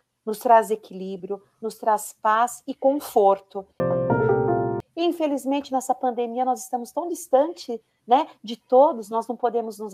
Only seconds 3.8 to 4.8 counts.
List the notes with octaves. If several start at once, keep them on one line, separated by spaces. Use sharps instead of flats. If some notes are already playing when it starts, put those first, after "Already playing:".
Already playing: C2 C3 F3 C5 D5
C5
C2 A#2 A3 C4 A#4
A4
G4
F4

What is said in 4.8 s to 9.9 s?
E, infelizmente, nessa pandemia, nós estamos tão distante né, de todos, nós não podemos nos